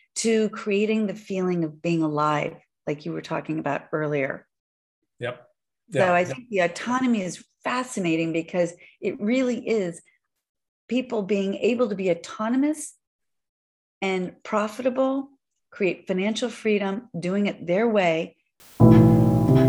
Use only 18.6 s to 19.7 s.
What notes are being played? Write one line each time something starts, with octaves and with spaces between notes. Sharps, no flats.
B1 A2 E3 E4
C3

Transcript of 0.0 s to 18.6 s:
to creating the feeling of being alive, like you were talking about earlier. Yep. Yeah, so I think the autonomy is fascinating because it really is people being able to be autonomous and profitable, create financial freedom, doing it their way,